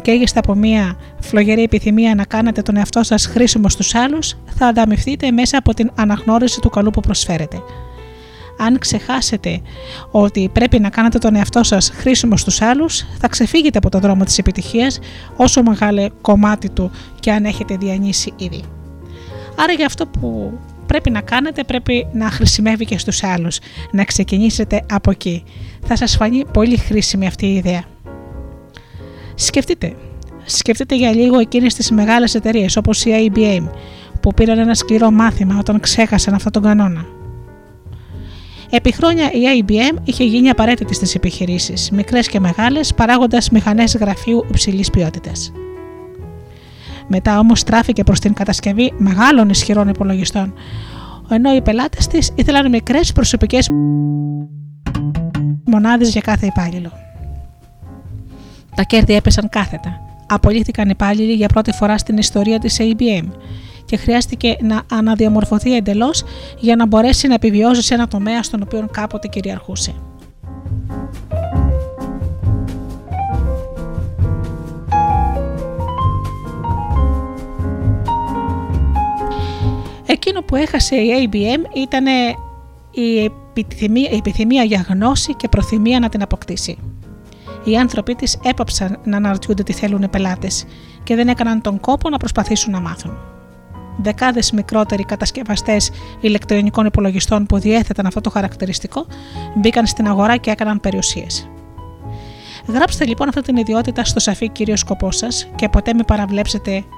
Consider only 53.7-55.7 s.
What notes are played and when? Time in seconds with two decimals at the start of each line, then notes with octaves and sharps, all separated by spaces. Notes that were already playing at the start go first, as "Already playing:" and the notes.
Already playing: D3
54.86 C#3
54.95 D3
55.15 E3
55.35 D3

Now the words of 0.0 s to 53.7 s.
καίγεστε από μια φλογερή επιθυμία να κάνετε τον εαυτό σας χρήσιμο στους άλλους, θα ανταμυφθείτε μέσα από την αναγνώριση του καλού που προσφέρετε. Αν ξεχάσετε ότι πρέπει να κάνετε τον εαυτό σας χρήσιμο στους άλλους, θα ξεφύγετε από τον δρόμο της επιτυχίας, όσο μεγάλο κομμάτι του και αν έχετε διανύσει ήδη. Άρα για αυτό που πρέπει να κάνετε πρέπει να χρησιμεύει και στους άλλους. Να ξεκινήσετε από εκεί. Θα σας φανεί πολύ χρήσιμη αυτή η ιδέα. Σκεφτείτε. Σκεφτείτε για λίγο εκείνες τις μεγάλες εταιρείες όπως η IBM που πήραν ένα σκληρό μάθημα όταν ξέχασαν αυτόν τον κανόνα. Επί χρόνια η IBM είχε γίνει απαραίτητη στις επιχειρήσεις, μικρές και μεγάλες, παράγοντας μηχανές γραφείου υψηλής ποιότητας. Μετά όμως στράφηκε προς την κατασκευή μεγάλων ισχυρών υπολογιστών, ενώ οι πελάτες της ήθελαν μικρές προσωπικές